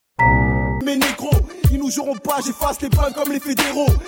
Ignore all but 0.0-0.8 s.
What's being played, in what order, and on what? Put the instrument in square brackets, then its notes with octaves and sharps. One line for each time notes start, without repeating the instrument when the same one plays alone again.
[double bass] C2 A#2 [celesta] A#5 B6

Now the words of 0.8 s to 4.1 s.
mes négros. Ils nous joueront pas, j'efface les points comme les fédéraux.